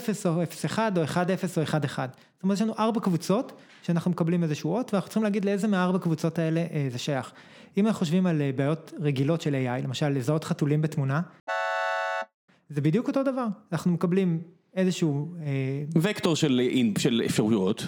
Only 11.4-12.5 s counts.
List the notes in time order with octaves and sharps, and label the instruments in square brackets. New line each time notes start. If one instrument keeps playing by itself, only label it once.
[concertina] C#5 E5 F#5 A5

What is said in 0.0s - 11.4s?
או 0-1 או 1-0 או 1-1, זאת אומרת יש לנו ארבע קבוצות, שאנחנו מקבלים איזשהו אות, ואנחנו צריכים להגיד לאיזה מהארבע קבוצות האלה זה שייך. אם אנחנו חושבים על בעיות רגילות של AI, למשל לזהות חתולים בתמונה,